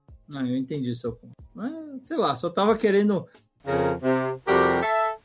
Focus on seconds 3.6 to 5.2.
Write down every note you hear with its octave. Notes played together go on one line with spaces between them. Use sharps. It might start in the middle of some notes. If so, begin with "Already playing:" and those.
F2 C#3 A#4
C3
F2 C3 G3 F#4 G4 A#4
A4 E5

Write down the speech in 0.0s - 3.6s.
Ah, eu entendi seu ponto. Mas, sei lá, só tava querendo